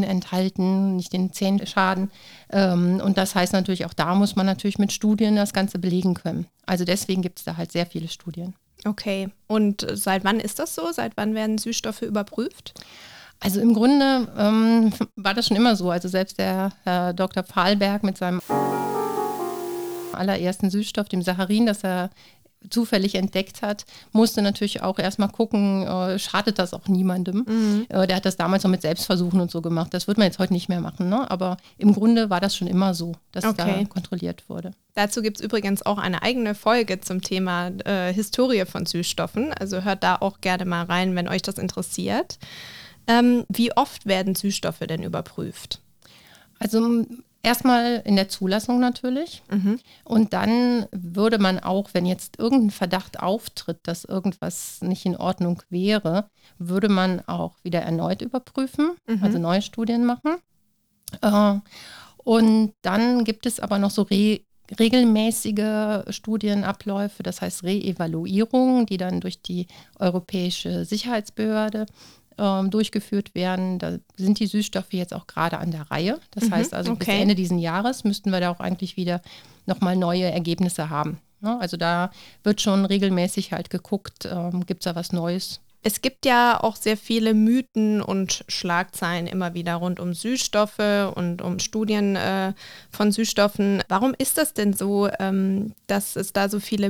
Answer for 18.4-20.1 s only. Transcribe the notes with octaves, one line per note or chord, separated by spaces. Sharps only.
C#3 F#3 A#3 D4 F#4 G#4
G#4 A#4
G4 A4
F#4 G#4
F4 G4